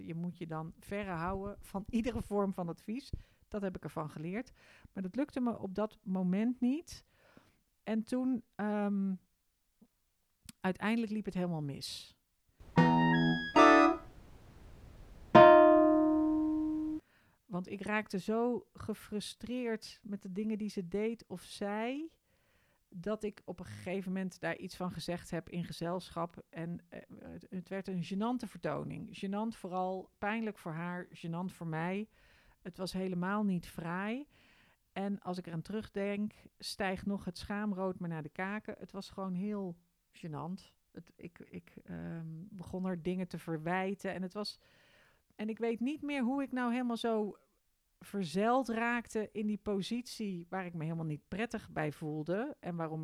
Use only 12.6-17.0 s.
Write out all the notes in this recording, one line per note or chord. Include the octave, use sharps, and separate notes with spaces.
E2 E3 A#5
G#6
D4 E4 F#4 A4 E5 A#5 D6 D#6
D#4 F4